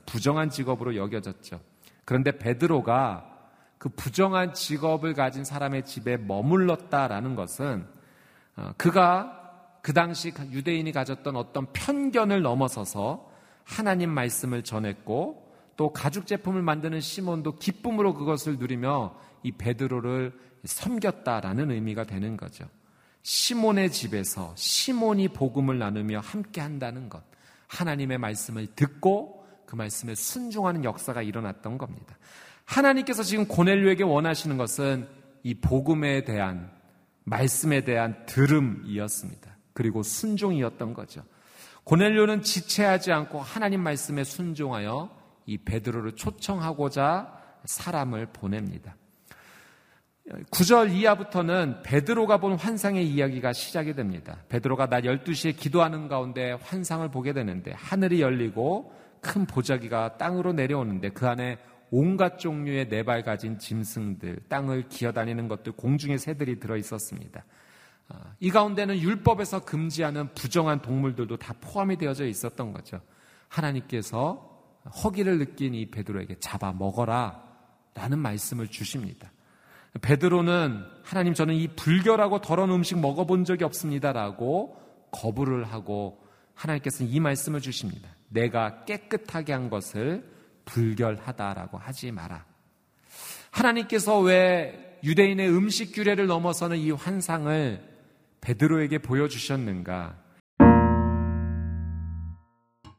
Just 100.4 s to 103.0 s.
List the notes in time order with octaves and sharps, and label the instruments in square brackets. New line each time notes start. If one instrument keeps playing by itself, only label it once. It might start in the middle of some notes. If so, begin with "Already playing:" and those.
[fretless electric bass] E2 A3 [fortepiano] A#2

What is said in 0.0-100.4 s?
부정한 직업으로 여겨졌죠. 그런데 베드로가 그 부정한 직업을 가진 사람의 집에 머물렀다라는 것은 어, 그가 그 당시 유대인이 가졌던 어떤 편견을 넘어서서 하나님 말씀을 전했고 또 가죽 제품을 만드는 시몬도 기쁨으로 그것을 누리며 이 베드로를 섬겼다라는 의미가 되는 거죠. 시몬의 집에서 시몬이 복음을 나누며 함께 한다는 것. 하나님의 말씀을 듣고 그 말씀에 순종하는 역사가 일어났던 겁니다. 하나님께서 지금 고넬료에게 원하시는 것은 이 복음에 대한 말씀에 대한 들음이었습니다. 그리고 순종이었던 거죠. 고넬료는 지체하지 않고 하나님 말씀에 순종하여 이 베드로를 초청하고자 사람을 보냅니다. 9절 이하부터는 베드로가 본 환상의 이야기가 시작이 됩니다. 베드로가 낮 12시에 기도하는 가운데 환상을 보게 되는데 하늘이 열리고 큰 보자기가 땅으로 내려오는데 그 안에 온갖 종류의 네 발 가진 짐승들, 땅을 기어다니는 것들, 공중의 새들이 들어 있었습니다. 아, 이 가운데는 율법에서 금지하는 부정한 동물들도 다 포함이 되어져 있었던 거죠. 하나님께서 허기를 느낀 이 베드로에게 잡아 먹어라 라는 말씀을 주십니다. 베드로는 하나님 저는 이 불결하고 더러운 음식 먹어본 적이 없습니다라고 거부를 하고 하나님께서는 이 말씀을 주십니다. 내가 깨끗하게 한 것을 불결하다라고 하지 마라. 하나님께서 왜 유대인의 음식 규례를 넘어서는 이 환상을 베드로에게 보여주셨는가?